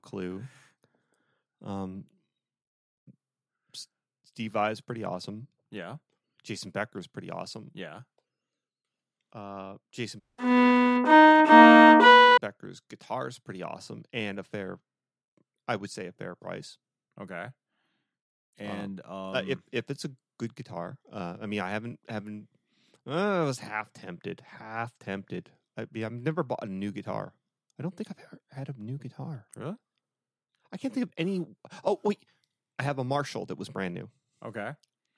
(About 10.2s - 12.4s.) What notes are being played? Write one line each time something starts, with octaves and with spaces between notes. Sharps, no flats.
B3
D#4
A#3 D#4
B4